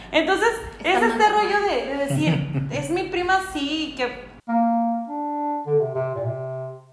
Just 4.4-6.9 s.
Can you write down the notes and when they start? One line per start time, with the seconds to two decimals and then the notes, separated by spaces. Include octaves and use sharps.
4.48 A#3
5.07 D4
5.66 D3
5.81 C3
5.95 C3
6.15 A#2
6.25 C3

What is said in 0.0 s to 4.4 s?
Entonces, Está es mal. este rollo de, de decir, es mi prima sí, que